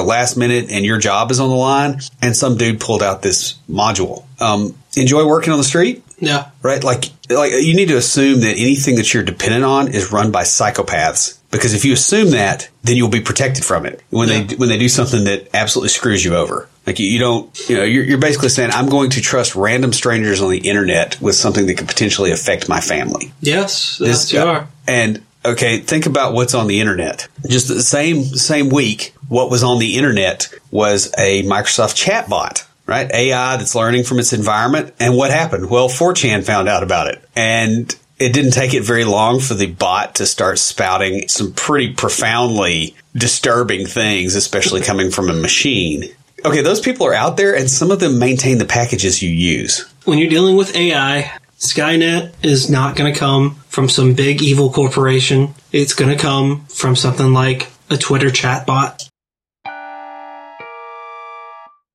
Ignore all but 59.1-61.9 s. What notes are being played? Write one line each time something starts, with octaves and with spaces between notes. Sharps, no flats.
D4 E5 G5 G#5 A#5 F#6
A#4 D6